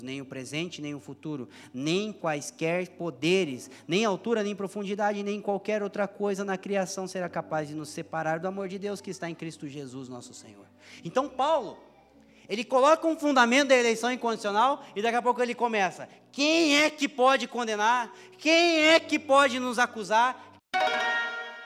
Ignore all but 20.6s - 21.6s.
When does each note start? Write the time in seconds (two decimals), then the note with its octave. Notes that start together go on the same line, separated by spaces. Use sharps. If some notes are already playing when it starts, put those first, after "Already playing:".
20.74 F#4
20.80 D#4
20.87 A#4
20.94 A#3
21.00 A#4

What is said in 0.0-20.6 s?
nem o presente, nem o futuro, nem quaisquer poderes, nem altura, nem profundidade, nem qualquer outra coisa na criação será capaz de nos separar do amor de Deus que está em Cristo Jesus, nosso Senhor. Então, Paulo, ele coloca um fundamento da eleição incondicional e daqui a pouco ele começa: quem é que pode condenar? Quem é que pode nos acusar?